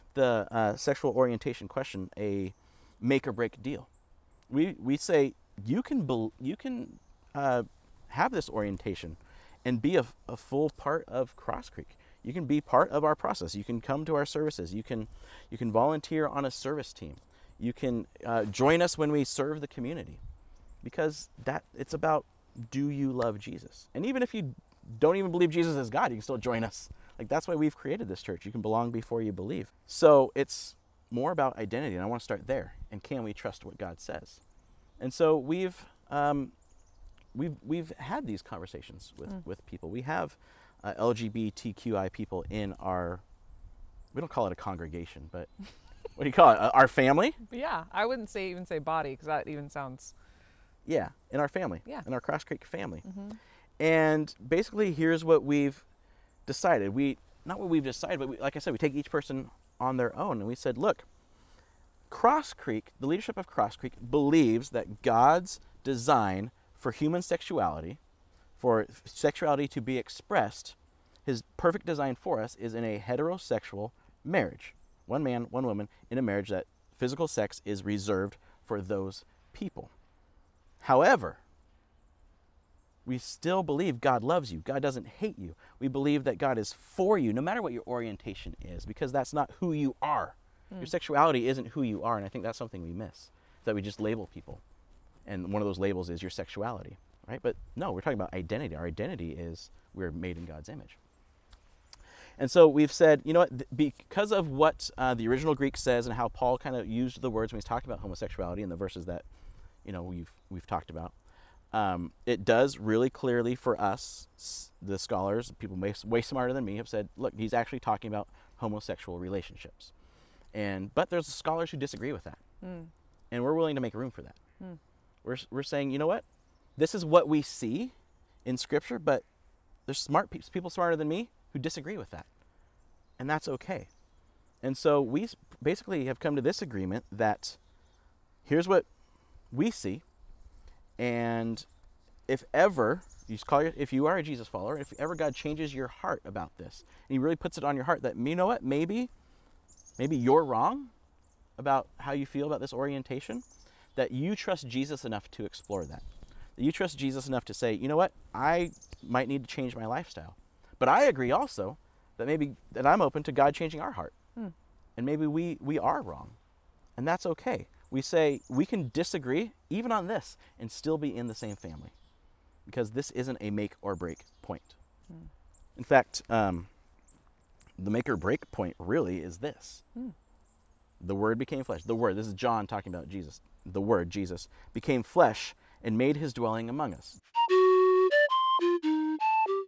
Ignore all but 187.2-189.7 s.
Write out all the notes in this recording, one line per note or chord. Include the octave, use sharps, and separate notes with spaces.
A#5
F#4
D5
C6
F4
D#4
A5
G4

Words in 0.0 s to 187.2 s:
the uh, sexual orientation question a make or break deal. We we say you can bel you can uh, have this orientation and be a, a full part of Crosscreek. You can be part of our process. You can come to our services. You can you can volunteer on a service team. You can uh, join us when we serve the community, because that it's about do you love Jesus? And even if you don't even believe Jesus is God, you can still join us. Like that's why we've created this church. You can belong before you believe. So it's more about identity, and I want to start there. And can we trust what God says? And so we've um, we've we've had these conversations with with people. We have uh, LGBTQI people in our we don't call it a congregation, but what do you call it? Uh, our family? Yeah, I wouldn't say even say body because that even sounds. Yeah, in our family. Yeah. In our Crosscreek family. And basically, here's what we've decided. We not what we've decided, but we, like I said, we take each person on their own, and we said, look, Crosscreek, the leadership of Crosscreek believes that God's design for human sexuality, for sexuality to be expressed, his perfect design for us is in a heterosexual marriage. One man, one woman, in a marriage that physical sex is reserved for those people. However, we still believe God loves you. God doesn't hate you. We believe that God is for you, no matter what your orientation is, because that's not who you are. Your hmm. sexuality isn't who you are, and I think that's something we miss. That we just label people, and one of those labels is your sexuality, right? But no, we're talking about identity. Our identity is we're made in God's image. And so we've said, you know what, because of what uh, the original Greek says and how Paul kind of used the words when he's talking about homosexuality in the verses that, you know, we've we've talked about, um, it does really clearly for us, the scholars, people way, way smarter than me, have said, look, he's actually talking about homosexual relationships. And but there's scholars who disagree with that, and we're willing to make room for that. We're we're saying, you know what, this is what we see in Scripture, but there's smart pe- people smarter than me who disagree with that, and that's okay. And so we basically have come to this agreement that here's what we see, and if ever you call your, if you are a Jesus follower, if ever God changes your heart about this, and He really puts it on your heart that you know what, maybe, maybe you're wrong about how you feel about this orientation, that you trust Jesus enough to explore that. You trust Jesus enough to say, you know what, I might need to change my lifestyle. But I agree also that maybe that I'm open to God changing our heart. Hmm. And maybe we, we are wrong. And that's okay. We say we can disagree even on this and still be in the same family. Because this isn't a make or break point. Hmm. In fact, um, the make or break point really is this hmm. the Word became flesh. The Word, this is John talking about Jesus. The Word, Jesus, became flesh and made his dwelling among us.